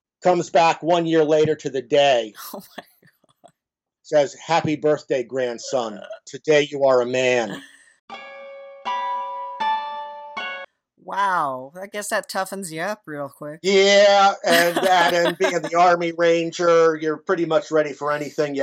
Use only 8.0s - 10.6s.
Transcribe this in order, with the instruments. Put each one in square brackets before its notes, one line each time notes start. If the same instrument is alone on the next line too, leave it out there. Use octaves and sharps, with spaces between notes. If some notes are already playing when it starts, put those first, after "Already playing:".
[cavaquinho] C#5 G5 D6
C#5 G5 B5 D6
D5 A5 D6
C#5 F#5 C#6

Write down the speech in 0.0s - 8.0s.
Comes back one year later to the day. Oh my. says, "Happy birthday, grandson! Today you are a man."